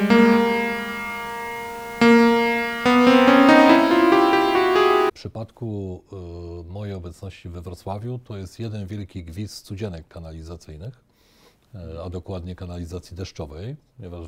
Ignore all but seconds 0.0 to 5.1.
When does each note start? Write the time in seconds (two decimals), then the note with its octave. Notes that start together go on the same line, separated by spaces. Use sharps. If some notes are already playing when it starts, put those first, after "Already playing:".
Already playing: G3 G#3
0.10 A#3
2.01 A#3
2.86 B3
3.07 C4
3.28 C#4
3.49 D#4
3.69 E4
3.91 F4
4.12 G4
4.33 G4
4.55 F#4
4.76 G#4